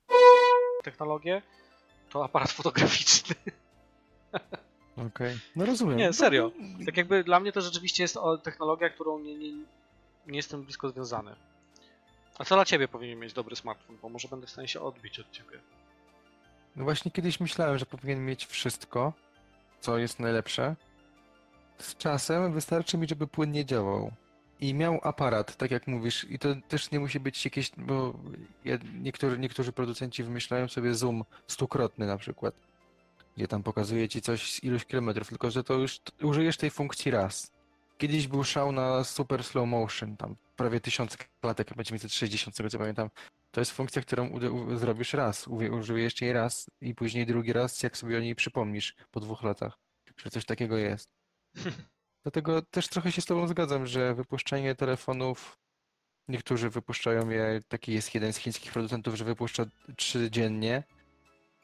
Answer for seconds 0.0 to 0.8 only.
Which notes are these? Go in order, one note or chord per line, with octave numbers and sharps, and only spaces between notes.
B4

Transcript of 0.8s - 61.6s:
technologie, to aparat fotograficzny. Okej, okay. no rozumiem. Nie, serio. Tak jakby dla mnie to rzeczywiście jest technologia, którą nie, nie, nie jestem blisko związany. A co dla ciebie powinien mieć dobry smartfon? Bo może będę w stanie się odbić od ciebie. No właśnie kiedyś myślałem, że powinien mieć wszystko, co jest najlepsze. Z czasem wystarczy mi, żeby płynnie działał. I miał aparat, tak jak mówisz, i to też nie musi być jakieś, bo niektórzy, niektórzy producenci wymyślają sobie zoom stukrotny na przykład, gdzie tam pokazuje ci coś z iluś kilometrów, tylko że to już użyjesz tej funkcji raz. Kiedyś był szał na super slow motion, tam prawie tysiąc klatek, będzie 960, z tego co pamiętam. To jest funkcja, którą zrobisz raz, użyjesz jej raz i później drugi raz, jak sobie o niej przypomnisz po dwóch latach, że coś takiego jest. Dlatego też trochę się z Tobą zgadzam, że wypuszczanie telefonów, niektórzy wypuszczają je, taki jest jeden z chińskich producentów, że wypuszcza trzy dziennie,